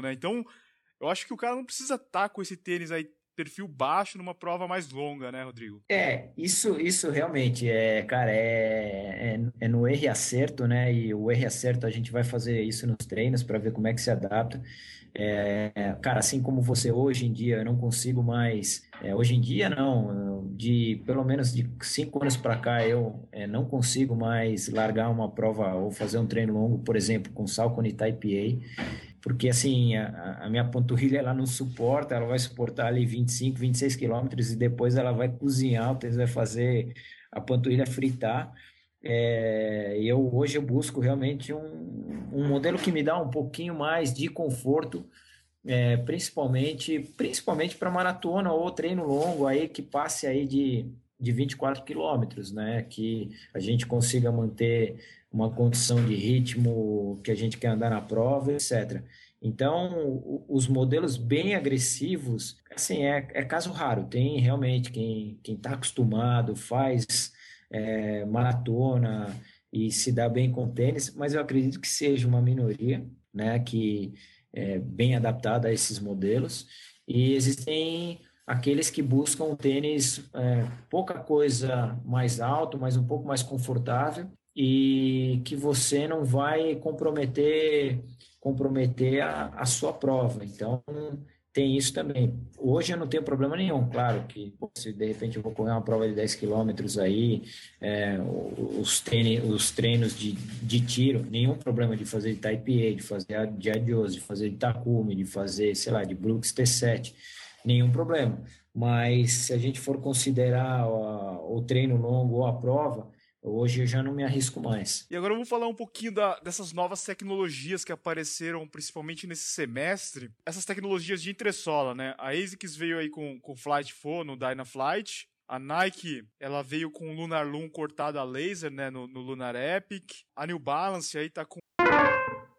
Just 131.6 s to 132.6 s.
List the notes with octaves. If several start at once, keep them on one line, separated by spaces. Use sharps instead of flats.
F4
B4
D4
C#5
C5